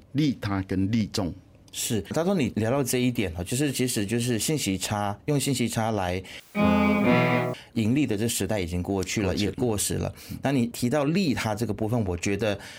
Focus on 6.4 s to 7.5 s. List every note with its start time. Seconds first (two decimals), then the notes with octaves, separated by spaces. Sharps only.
6.55 F2 G#3
7.04 B1 B2 E3